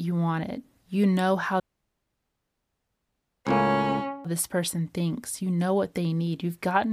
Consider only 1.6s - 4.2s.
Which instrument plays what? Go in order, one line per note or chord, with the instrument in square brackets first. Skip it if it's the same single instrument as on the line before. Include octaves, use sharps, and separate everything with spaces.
[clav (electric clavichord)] C#2 A2 A#3 [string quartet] C#4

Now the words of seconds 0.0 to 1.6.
you wanted, you know how